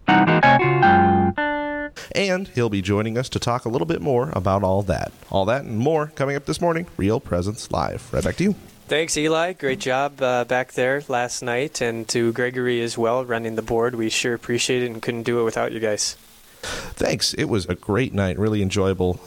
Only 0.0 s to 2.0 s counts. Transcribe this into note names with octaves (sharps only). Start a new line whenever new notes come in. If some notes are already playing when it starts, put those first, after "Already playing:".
C3 E3 G3 D#4 F#5 A#5
E3 G#3 A#3 D#4 F#4
C3 A3 C4 C#5 D#5 G#5
C#3 F4 F#4
F#2 C3 G#3 F4 G5
D4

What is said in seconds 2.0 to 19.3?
and he'll be joining us to talk a little bit more about all that. All that and more coming up this morning. Real Presence Live. Right back to you. Thanks, Eli. Great job uh, back there last night, and to Gregory as well, running the board. We sure appreciate it and couldn't do it without you guys. Thanks. It was a great night, really enjoyable.